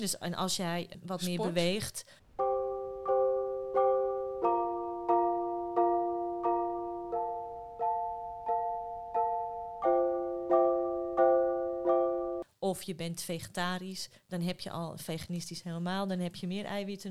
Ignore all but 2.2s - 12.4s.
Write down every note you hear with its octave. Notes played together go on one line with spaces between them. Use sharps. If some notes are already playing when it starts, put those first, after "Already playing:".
G4 C5 G5 D6
G4 C5 G5 D6
G4 C5 G5 D6
F4 A#4 F5 A#5 D6
F4 A#4 F5 A#5 D6
F4 A#4 F5 A#5 D6
F4 A#4 F5 A#5 D6
A#4 F5 A5
A#4 F5 A5
A#4 F5 A5
A#4 F5 A5
F4 C5 E5 G5 D6
F4 C5 E5 G5 D6
F4 C5 E5 G5 D6
F4 C5 E5 G5 D6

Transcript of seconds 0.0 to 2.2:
Dus, en als jij wat meer beweegt